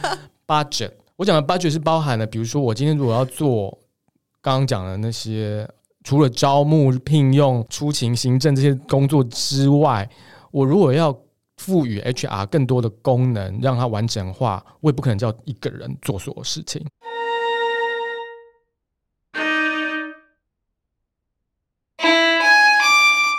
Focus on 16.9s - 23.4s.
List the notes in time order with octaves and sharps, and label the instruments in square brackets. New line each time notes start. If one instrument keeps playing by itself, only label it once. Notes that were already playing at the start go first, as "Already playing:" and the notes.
[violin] A#4 A#5
[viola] D#4 [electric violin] D5 G6
[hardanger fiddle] E4
G#5
D6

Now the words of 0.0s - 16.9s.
budget。我讲的 budget 是包含了，比如说我今天如果要做 刚刚讲的那些，除了招募、聘用、出勤、行政这些工作之外，我如果要 赋予 HR 更多的功能，让它完整化，我也不可能叫一个人做所有事情。